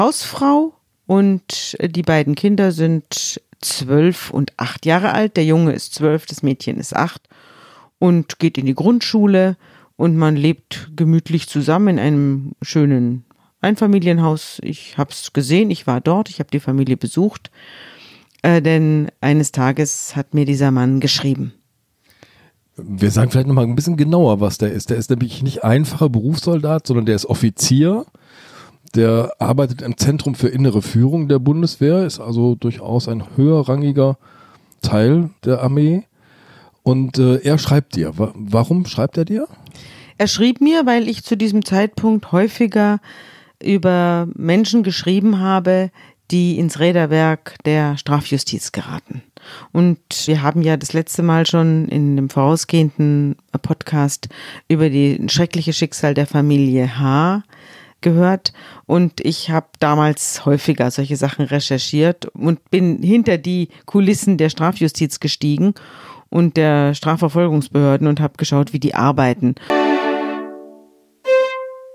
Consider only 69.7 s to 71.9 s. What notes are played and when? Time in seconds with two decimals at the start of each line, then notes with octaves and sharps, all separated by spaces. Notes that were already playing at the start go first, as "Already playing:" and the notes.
Already playing: A3 D4 F#4 D5
71.26 C5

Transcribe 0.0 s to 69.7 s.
Hausfrau und die beiden Kinder sind zwölf und acht Jahre alt. Der Junge ist zwölf, das Mädchen ist acht und geht in die Grundschule und man lebt gemütlich zusammen in einem schönen Einfamilienhaus. Ich habe es gesehen, ich war dort, ich habe die Familie besucht, äh, denn eines Tages hat mir dieser Mann geschrieben. Wir sagen vielleicht nochmal ein bisschen genauer, was der ist. Der ist nämlich nicht einfacher Berufssoldat, sondern der ist Offizier. Der arbeitet im Zentrum für innere Führung der Bundeswehr, ist also durchaus ein höherrangiger Teil der Armee. Und äh, er schreibt dir. Warum schreibt er dir? Er schrieb mir, weil ich zu diesem Zeitpunkt häufiger über Menschen geschrieben habe, die ins Räderwerk der Strafjustiz geraten. Und wir haben ja das letzte Mal schon in dem vorausgehenden Podcast über die schreckliche Schicksal der Familie H gehört und ich habe damals häufiger solche Sachen recherchiert und bin hinter die Kulissen der Strafjustiz gestiegen und der Strafverfolgungsbehörden und habe geschaut, wie die arbeiten.